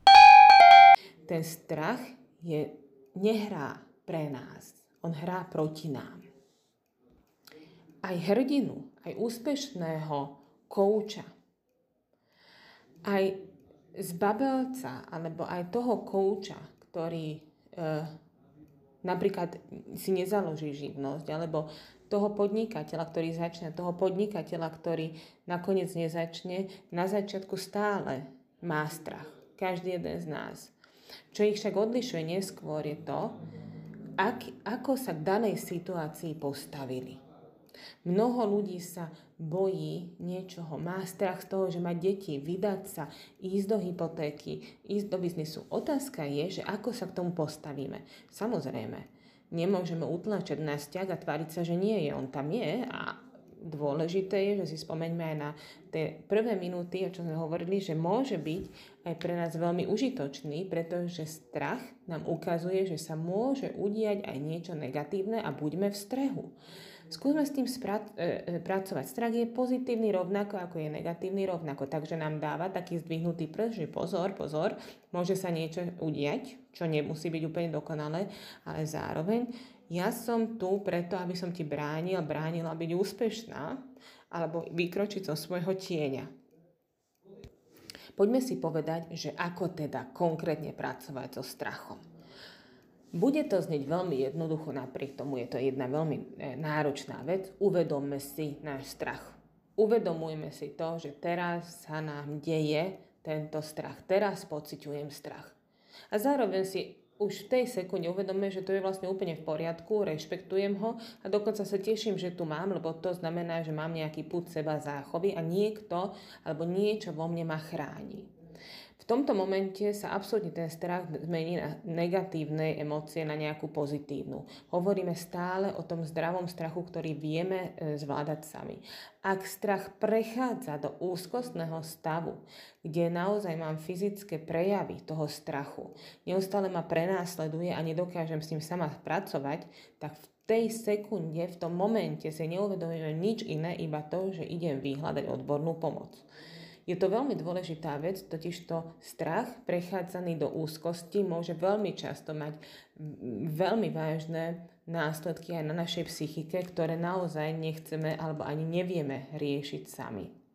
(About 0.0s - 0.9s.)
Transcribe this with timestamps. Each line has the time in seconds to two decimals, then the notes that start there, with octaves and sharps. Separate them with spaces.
0.07 G5
0.15 G#5
0.50 G5
0.60 F5
0.71 G5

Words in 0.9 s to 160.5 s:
Ten strach je, nehrá pre nás, on hrá proti nám. Aj hrdinu, aj úspešného kouča, aj z babelca alebo aj toho kouča, ktorý e, napríklad si nezaloží živnosť, alebo toho podnikateľa, ktorý začne, toho podnikateľa, ktorý nakoniec nezačne, na začiatku stále má strach. Každý jeden z nás. Čo ich však odlišuje neskôr je to, ak, ako sa k danej situácii postavili. Mnoho ľudí sa bojí niečoho, má strach z toho, že má deti, vydať sa, ísť do hypotéky, ísť do biznisu. Otázka je, že ako sa k tomu postavíme. Samozrejme, nemôžeme utlačať na vzťah a tváriť sa, že nie je. On tam je a dôležité je, že si spomeňme aj na tie prvé minúty, o čom sme hovorili, že môže byť aj pre nás veľmi užitočný, pretože strach nám ukazuje, že sa môže udiať aj niečo negatívne a buďme v strehu. Skúsme s tým spra- e, e, pracovať. Strach je pozitívny rovnako, ako je negatívny rovnako. Takže nám dáva taký zdvihnutý prst, že pozor, pozor, môže sa niečo udiať, čo nemusí byť úplne dokonalé, ale zároveň ja som tu preto, aby som ti bránil, bránila byť úspešná alebo vykročiť zo svojho tieňa. Poďme si povedať, že ako teda konkrétne pracovať so strachom. Bude to znieť veľmi jednoducho, napriek tomu je to jedna veľmi e, náročná vec. Uvedomme si náš strach. Uvedomujme si to, že teraz sa nám deje tento strach. Teraz pociťujem strach. A zároveň si už v tej sekunde uvedomíme, že to je vlastne úplne v poriadku, rešpektujem ho a dokonca sa teším, že tu mám, lebo to znamená, že mám nejaký put seba záchovy a niekto alebo niečo vo mne ma chráni. V tomto momente sa absolútne ten strach zmení na negatívne emócie na nejakú pozitívnu. Hovoríme stále o tom zdravom strachu, ktorý vieme e, zvládať sami. Ak strach prechádza do úzkostného stavu, kde naozaj mám fyzické prejavy toho strachu, neustále ma prenásleduje a nedokážem s ním sama pracovať, tak v tej sekunde, v tom momente si neuvedomujem nič iné, iba to, že idem vyhľadať odbornú pomoc. Je to veľmi dôležitá vec, totiž to strach prechádzaný do úzkosti môže veľmi často mať veľmi vážne následky aj na našej psychike, ktoré naozaj nechceme alebo ani nevieme riešiť sami.